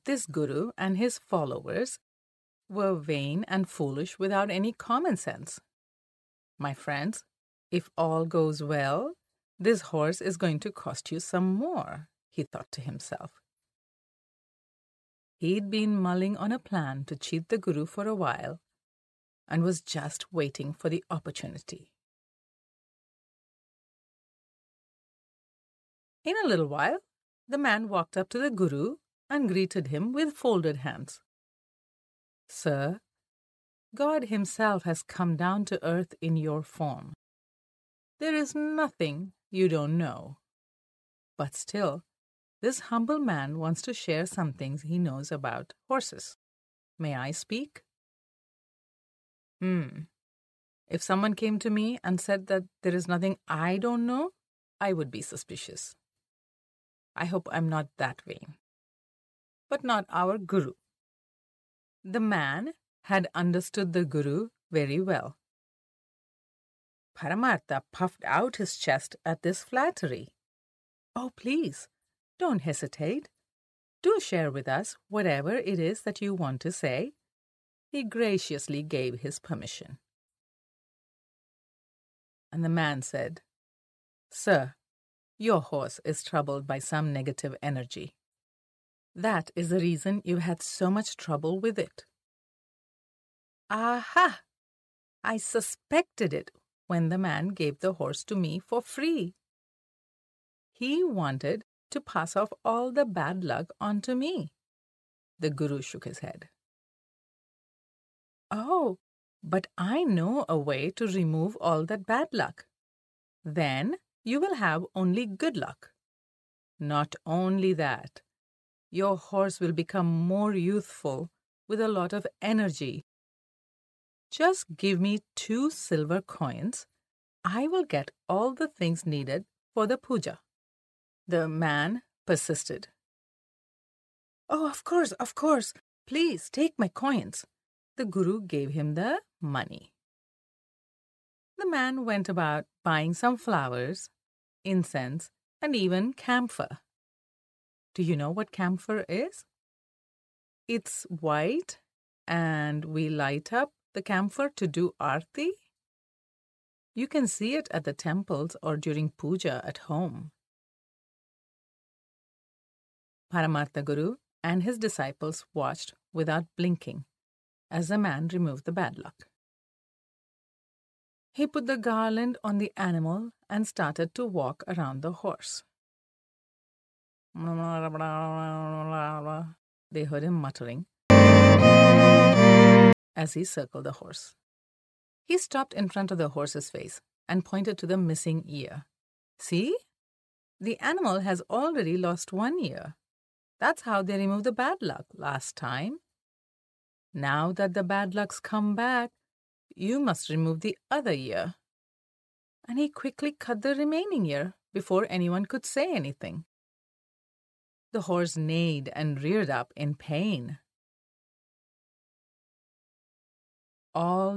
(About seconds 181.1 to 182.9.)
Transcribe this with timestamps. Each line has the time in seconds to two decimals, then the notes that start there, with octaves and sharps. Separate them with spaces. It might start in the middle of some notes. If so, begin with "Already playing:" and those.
Already playing: G2 D#3 A3 C4 D5
181.61 A#2 F3 C4 D#5
181.98 D#5
182.35 A#2 G3 A#3 D5